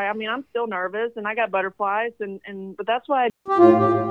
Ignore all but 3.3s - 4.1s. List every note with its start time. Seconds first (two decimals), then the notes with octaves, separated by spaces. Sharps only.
3.48 G4
3.58 A2 F4
3.74 A2 G4
3.88 A2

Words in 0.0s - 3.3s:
I mean, I'm still nervous and I got butterflies, and and but that's why I